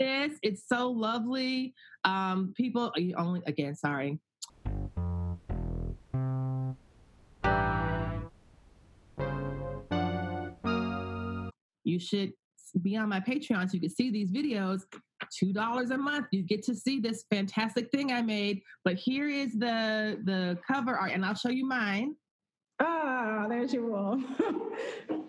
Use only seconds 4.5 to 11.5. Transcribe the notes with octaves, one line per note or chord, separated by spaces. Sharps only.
G1
F2
E1
C3
A1 G2 E3 G4 D5 A#5 F#6 G6
G1 C#3 C5
F#2 F3 D4 F#5
F#2 A#3 D#6 F6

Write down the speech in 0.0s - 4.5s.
like this. It's so lovely. Um, people only again, sorry.